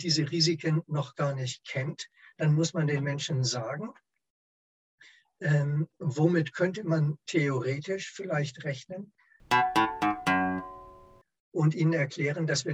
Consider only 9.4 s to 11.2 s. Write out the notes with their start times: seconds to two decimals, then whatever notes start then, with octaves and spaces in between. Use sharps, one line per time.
9.51 B2
9.76 A2
10.02 G#2
10.27 F#2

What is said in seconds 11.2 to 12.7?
und ihnen erklären, dass wir